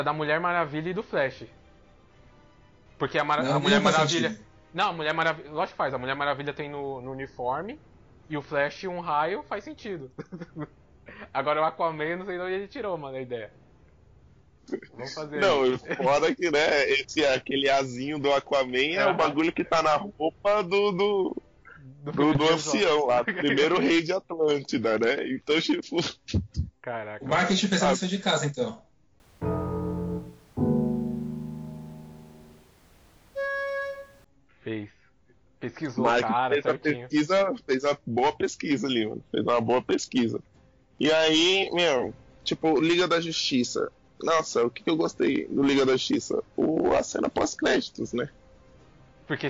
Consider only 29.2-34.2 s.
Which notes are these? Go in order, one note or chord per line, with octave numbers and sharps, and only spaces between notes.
F1 B1 A4 D#6
D#2 B2 D#3 G#3 B3
C#5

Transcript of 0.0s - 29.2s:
da Mulher Maravilha e do Flash. Porque a, Mar não, a Mulher Maravilha. Sentido. Não, a Mulher Maravilha. Lógico que faz. A Mulher Maravilha tem no, no uniforme. E o Flash um raio faz sentido. Agora o Aquaman, eu não sei de onde ele tirou, mano, a ideia. Vamos fazer Não, aí. fora que, né, esse, aquele azinho do Aquaman é, o bagulho que tá na roupa do. do... Do, do, do ancião lá, primeiro rei de Atlântida, né? Então, tipo. Caraca. O marketing fez a lição de casa, então.